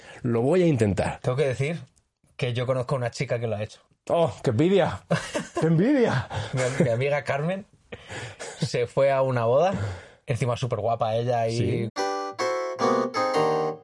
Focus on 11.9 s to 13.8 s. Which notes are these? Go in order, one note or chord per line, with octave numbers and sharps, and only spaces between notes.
D4 G4 B4
E4 F#4 A4 C5 E5
C3 G#3 A#3 B3 F#4
C4 D#4 G#4 A4
D#2 D3 D#3 A#5 C6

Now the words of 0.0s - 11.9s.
Lo voy a intentar. Tengo que decir que yo conozco a una chica que lo ha hecho. ¡Oh, qué envidia! ¡Qué envidia! Mi, mi amiga Carmen se fue a una boda, encima súper guapa ella y Sí.